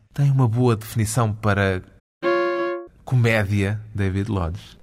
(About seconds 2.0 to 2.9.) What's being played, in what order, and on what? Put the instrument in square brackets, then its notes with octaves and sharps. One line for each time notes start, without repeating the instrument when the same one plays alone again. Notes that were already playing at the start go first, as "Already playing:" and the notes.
[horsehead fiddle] F4 C#5